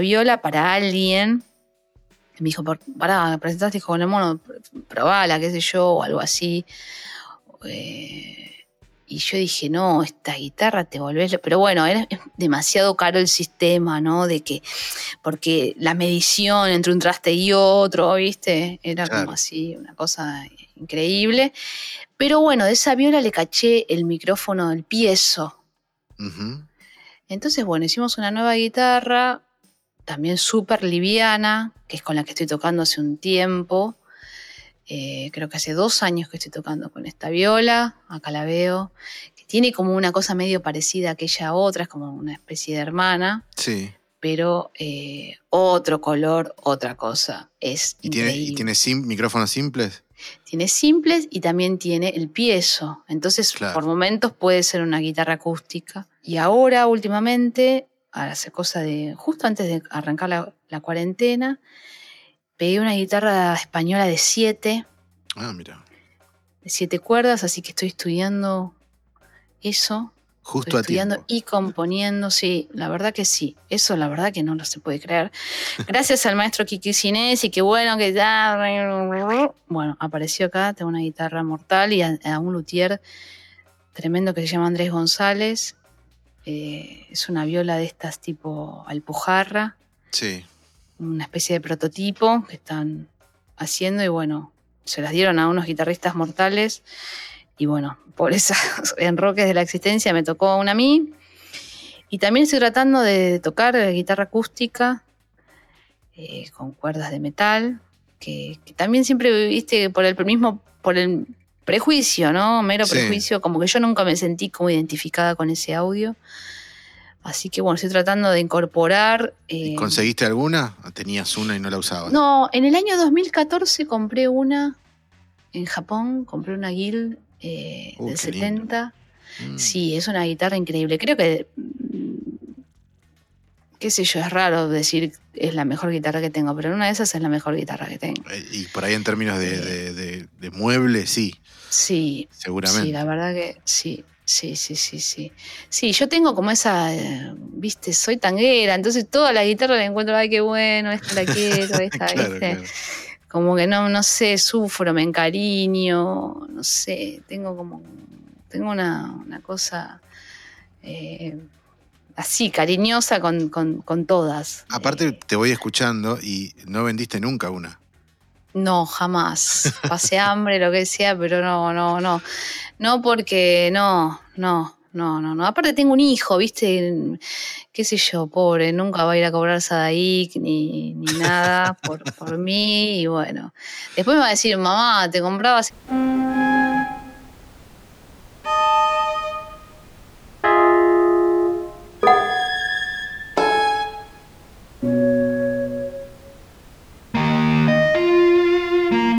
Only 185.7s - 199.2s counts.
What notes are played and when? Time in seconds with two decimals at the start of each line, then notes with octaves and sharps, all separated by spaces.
185.89 C4
186.31 C4 G#5
188.46 D#5 A5
190.44 F4 G#4 D#5 E5
192.03 A4 F#5 G#6 A6
193.37 A4 G#5
194.82 B2 C#5
197.15 D#3 A#3
197.68 D#5
197.95 F4
198.92 A#3